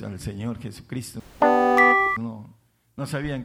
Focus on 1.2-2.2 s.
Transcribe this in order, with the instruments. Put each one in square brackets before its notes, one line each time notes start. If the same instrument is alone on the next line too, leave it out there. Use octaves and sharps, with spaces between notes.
[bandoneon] B3 [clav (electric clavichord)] D4 [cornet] G4
[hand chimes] D6 B6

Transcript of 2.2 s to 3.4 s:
No, no sabían